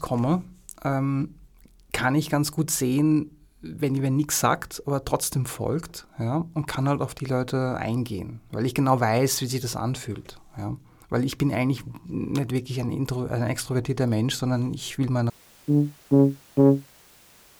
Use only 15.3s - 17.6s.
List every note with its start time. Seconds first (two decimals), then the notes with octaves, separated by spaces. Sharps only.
15.68 D3
16.12 C#3
16.57 C#3